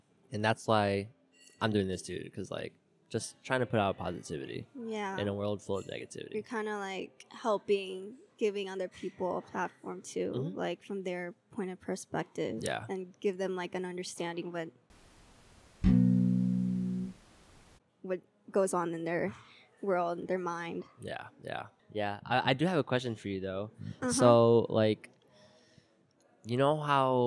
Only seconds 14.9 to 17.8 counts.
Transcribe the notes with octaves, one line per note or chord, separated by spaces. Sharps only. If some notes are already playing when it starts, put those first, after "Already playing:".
B2 F#3